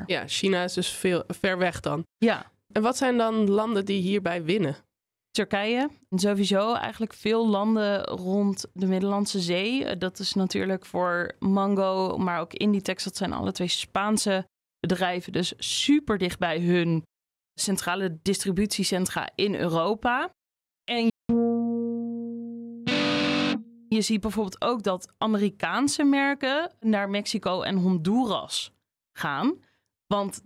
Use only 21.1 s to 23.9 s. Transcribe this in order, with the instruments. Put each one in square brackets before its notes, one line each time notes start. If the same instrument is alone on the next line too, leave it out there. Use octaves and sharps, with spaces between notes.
[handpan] A#3
[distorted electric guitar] B3 D4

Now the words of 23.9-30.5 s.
je ziet bijvoorbeeld ook dat Amerikaanse merken naar Mexico en Honduras gaan. Want